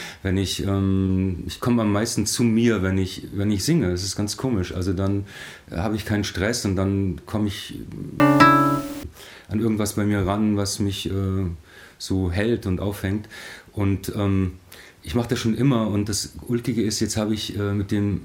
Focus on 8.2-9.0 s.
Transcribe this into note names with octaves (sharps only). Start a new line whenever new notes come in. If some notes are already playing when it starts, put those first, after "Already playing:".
Already playing: C#3 D4
E4